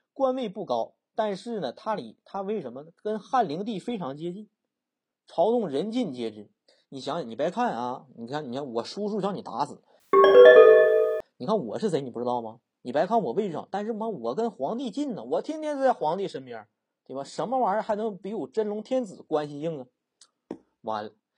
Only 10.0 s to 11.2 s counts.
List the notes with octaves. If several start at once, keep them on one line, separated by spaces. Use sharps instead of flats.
G4
D5
B4
D#5
A4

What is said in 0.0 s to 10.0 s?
官位不高。但是呢，他里他为什么？跟汉灵帝非常接近，朝中人尽皆知。你想想，你别看啊，你看，你看我叔叔叫你打死，